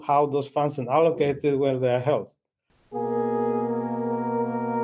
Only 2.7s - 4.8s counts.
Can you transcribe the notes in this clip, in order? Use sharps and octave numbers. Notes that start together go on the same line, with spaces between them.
B2 A#3 G#4
A#4
A#4
A#4